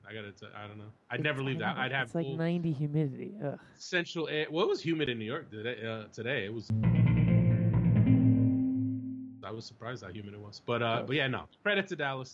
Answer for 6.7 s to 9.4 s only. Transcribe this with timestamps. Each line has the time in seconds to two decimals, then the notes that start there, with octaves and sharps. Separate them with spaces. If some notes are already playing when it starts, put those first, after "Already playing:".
Already playing: A2
6.83 A#1 E3
6.95 D#3
7.05 A#1 D3
7.17 D#3
7.27 A2 F3
7.50 A2
7.73 A#1 E3
7.84 E3
7.95 A2 G#3
8.06 C4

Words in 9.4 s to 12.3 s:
I was surprised how humid it was. But uh, but yeah, no. Credit to Dallas.